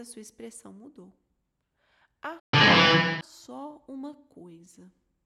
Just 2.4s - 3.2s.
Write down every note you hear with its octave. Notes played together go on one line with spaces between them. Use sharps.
D3
G#3
F2
E3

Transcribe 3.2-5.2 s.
só uma coisa.